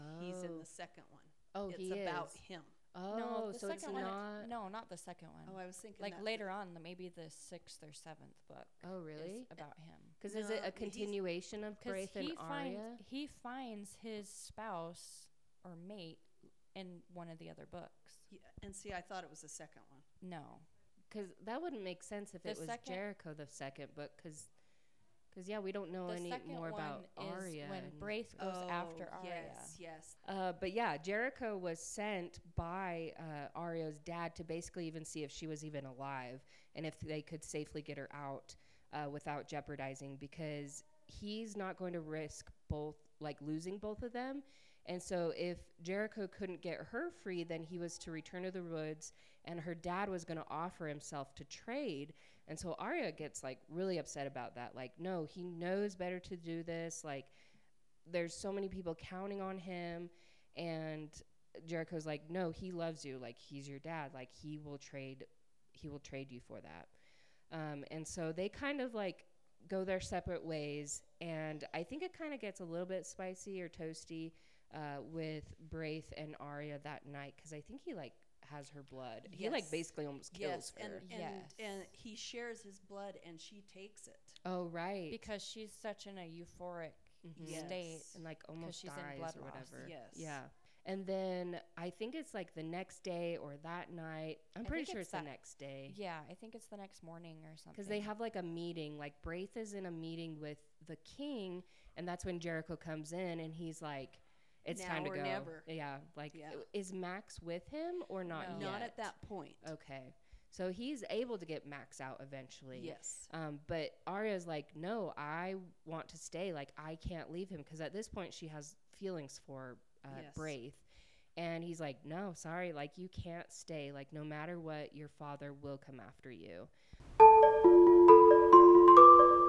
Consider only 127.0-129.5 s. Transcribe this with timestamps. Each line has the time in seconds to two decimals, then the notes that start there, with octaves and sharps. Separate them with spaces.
127.20 A4 A5
127.43 D5
127.64 F4
127.87 F4
128.08 A4 B5
128.31 D5
128.53 F4 C6
128.75 F4
128.88 C6
128.97 B4 D6
129.19 D5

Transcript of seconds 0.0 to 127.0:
he's in Oh. the second one. Oh, it's he about is. him. Oh, no, the so it's second one. not. No, not the second one. Oh, I was thinking like that- later on, the- maybe the sixth or seventh book. Oh, is really? about him. Because is it a continuation of Because Braith and Aria? finds he finds his spouse or mate in one of the other books. Yeah, and see, I thought it was the second one. No, Because that wouldn't make sense if The it was second- Jericho the second book. Because, because yeah, we don't know the any second more one about is Aria. when and- Braith goes after Oh, Aria. Yes, yes. Uh, but yeah, Jericho was sent by uh, Aria's dad to basically even see if she was even alive and if they could safely get her out uh, without jeopardizing because he's not going to risk both, like losing both of them. And so if Jericho couldn't get her free, then he was to return to the woods and her dad was going to offer himself to trade. And so Aria gets like really upset about that. Like, no, he knows better to do this. Like, there's so many people counting on him and Jericho's like no he loves you like he's your dad like he will trade he will trade you for that um, and so they kind of like go their separate ways and I think it kind of gets a little bit spicy or toasty uh, with Braith and Aria that night because I think he like has her blood he like basically almost kills Yes, her and, Yes. and he shares his blood and she takes it. oh right because she's such in a euphoric state. Yes. and like almost she's in blood or loss. whatever. Yes. Yeah. And then I think it's like the next day or that night. I'm I pretty sure it's it's the next day. Yeah, I think it's the next morning or something. Because they have like a meeting, like Braith is in a meeting with the king, and that's when Jericho comes in and he's like, It's Now time to or go. never. Yeah. Like, Yeah. is Max with him or not No. yet? Not at that point. Okay. So he's able to get Max out eventually. Yes. Um, but Aria's like, no, I want to stay. Like, I can't leave him because at this point she has feelings for uh, Yes. Braith. And he's like, no, sorry, like, you can't stay. Like, no matter what, your father will come after you.